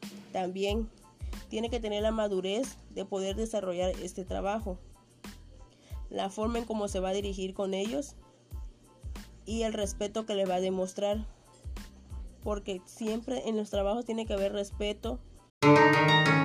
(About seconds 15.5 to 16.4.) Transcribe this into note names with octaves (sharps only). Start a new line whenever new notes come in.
D3
D#4
D#3
A#5
C#4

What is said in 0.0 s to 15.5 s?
También tiene que tener la madurez de poder desarrollar este trabajo, la forma en cómo se va a dirigir con ellos y el respeto que le va a demostrar. Porque siempre en los trabajos tiene que haber respeto